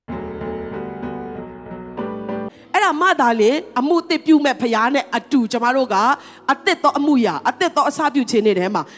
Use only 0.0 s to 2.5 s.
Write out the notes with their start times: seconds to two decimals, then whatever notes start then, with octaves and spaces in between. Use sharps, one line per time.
0.08 E1 D2 D3 F#3
0.40 E1 D2 D3 F#3
0.72 D2 D3 G3 B3 F#4
1.02 D2 D3 G3 B3 F#4
1.35 B1 B2 F#3
1.66 B1 B2 F#3
1.97 A2 G3 D4 G4 B4
2.28 A2 G3 D4 G4 B4